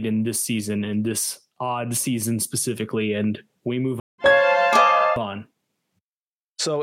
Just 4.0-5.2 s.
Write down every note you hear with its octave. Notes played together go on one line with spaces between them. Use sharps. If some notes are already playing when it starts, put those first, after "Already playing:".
C5 C#5 F5 A5 G#6
D#5 G#5 D6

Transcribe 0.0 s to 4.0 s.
in this season and this odd season specifically, and we move